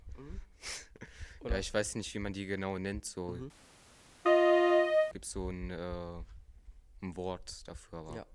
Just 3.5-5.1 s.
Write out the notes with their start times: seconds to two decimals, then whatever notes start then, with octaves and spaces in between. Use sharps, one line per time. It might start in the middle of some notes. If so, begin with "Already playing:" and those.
4.26 F4 D#5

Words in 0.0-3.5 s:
Mhm. ja, ich weiß nicht, wie man die genau nennt. So Mhm.